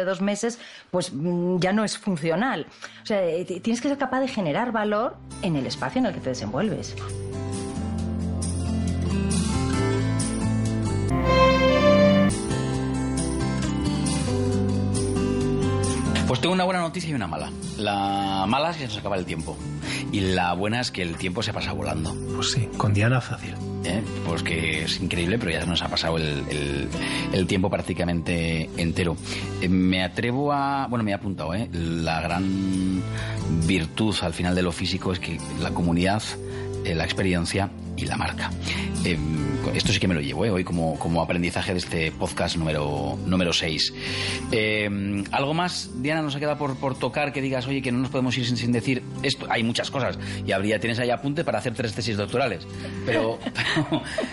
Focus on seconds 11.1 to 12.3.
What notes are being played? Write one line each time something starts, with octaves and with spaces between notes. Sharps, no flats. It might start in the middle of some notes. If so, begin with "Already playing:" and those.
Already playing: C2 C3 F3
C5
G2 D3 F3 D5